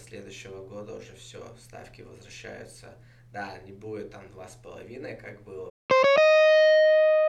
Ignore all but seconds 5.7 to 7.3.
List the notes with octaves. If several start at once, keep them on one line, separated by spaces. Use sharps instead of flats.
C5
C#5
D#5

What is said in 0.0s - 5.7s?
следующего года уже все, ставки возвращаются. Да, не будет там два с половиной, как было,